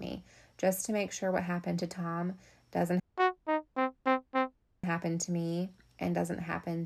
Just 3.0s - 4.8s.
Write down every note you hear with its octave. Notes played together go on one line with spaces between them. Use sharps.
F#4
D#4
C4
C4
C4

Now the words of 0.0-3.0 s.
me, just to make sure what happened to Tom doesn't